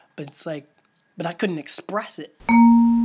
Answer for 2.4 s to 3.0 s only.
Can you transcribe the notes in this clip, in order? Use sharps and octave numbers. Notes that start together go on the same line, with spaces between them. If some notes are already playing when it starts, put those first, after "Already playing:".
A#3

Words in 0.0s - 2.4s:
But it's like, but I couldn't express it,